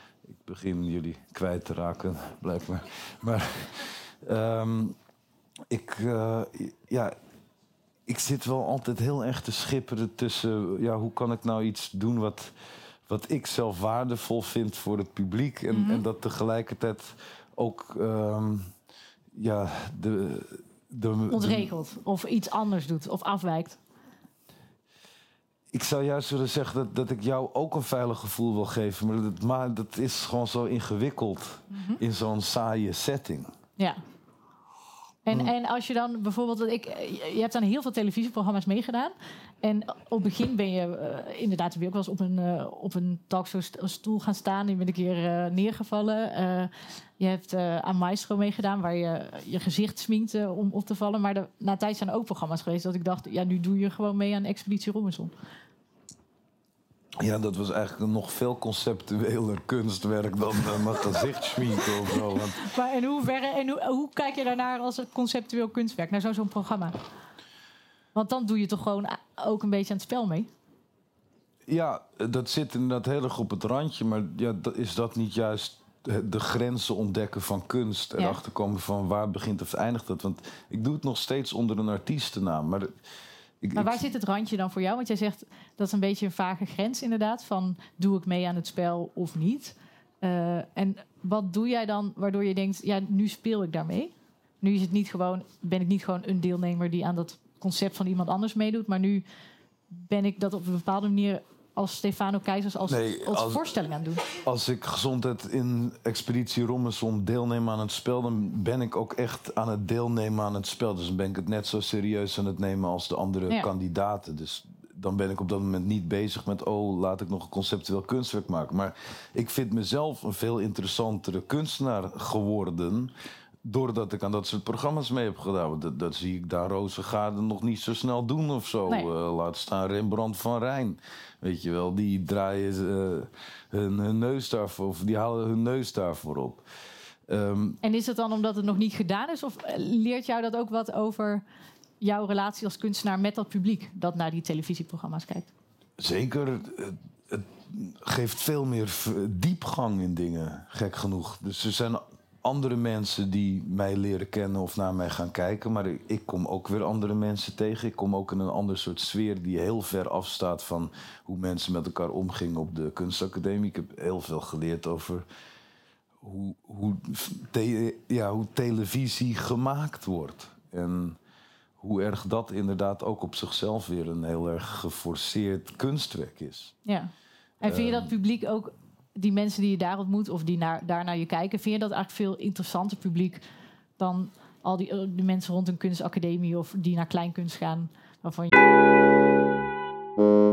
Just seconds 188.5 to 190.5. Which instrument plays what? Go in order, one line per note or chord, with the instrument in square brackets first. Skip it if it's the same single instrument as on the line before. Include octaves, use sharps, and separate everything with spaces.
[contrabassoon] C#2 [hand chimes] G4 G#5 [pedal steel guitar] B4
[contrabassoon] G#2